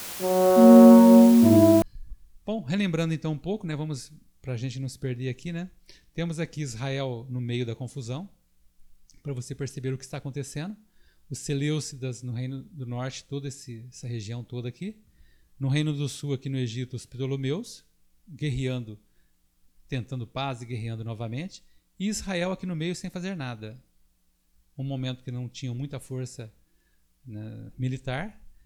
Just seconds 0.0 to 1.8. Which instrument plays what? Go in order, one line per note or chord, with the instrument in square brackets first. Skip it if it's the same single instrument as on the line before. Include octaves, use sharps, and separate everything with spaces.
[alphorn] F#3
[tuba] A#3
[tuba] G#2 [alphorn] E4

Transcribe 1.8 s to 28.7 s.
Bom, relembrando então um pouco, né, vamos para a gente não se perder aqui, né? Temos aqui Israel no meio da confusão, para você perceber o que está acontecendo. Os Seleucidas no Reino do Norte, toda esse, essa região toda aqui. No Reino do Sul, aqui no Egito, os Ptolomeus, guerreando, tentando paz e guerreando novamente. E Israel aqui no meio sem fazer nada. Um momento que não tinham muita força né, militar